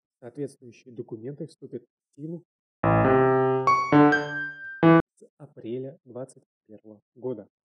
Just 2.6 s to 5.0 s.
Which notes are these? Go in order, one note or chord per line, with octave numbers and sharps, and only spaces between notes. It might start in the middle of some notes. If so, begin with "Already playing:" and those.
A1
C3
C#6
D3
G6
E3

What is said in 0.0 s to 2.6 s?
Соответствующие документы вступят в силу